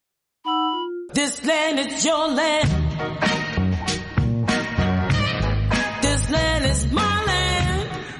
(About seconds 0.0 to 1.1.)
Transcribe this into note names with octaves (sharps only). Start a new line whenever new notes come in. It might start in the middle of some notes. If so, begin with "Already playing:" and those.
D#4 F#5 B5 E6
F4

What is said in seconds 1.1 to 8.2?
This land is your land. This land is my land.